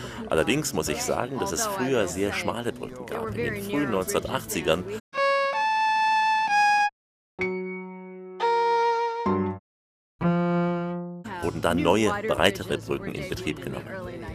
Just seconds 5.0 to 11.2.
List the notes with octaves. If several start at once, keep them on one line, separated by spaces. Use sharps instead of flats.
C#5
A5
G#5
F#3 C#7
A#4
G2 F#3 C6
F3